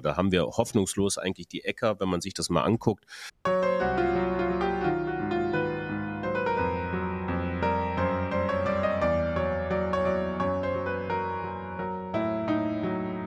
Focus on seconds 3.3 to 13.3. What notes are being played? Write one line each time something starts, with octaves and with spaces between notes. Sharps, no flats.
F#3 C#5
C5
C2 F#4
F4
F#3
F4
F#3
G4
F#4
D#3 F4
F#4
G#2
F4
D#3 B4
G#2
F#3 C5
B4
A#4
F2 B4
F#3
F2
G3 A#4
F#2 C5
G3 C5
C#5
G3 D5
D#5
E2 D5
F#3 C#5
F#3 D5
C#5
F#3 D5
F#2 C#5
C5
F#3
B4
F#3 A#4
F#3
F#3 A#4
A2 E4
A2 D#4
F#3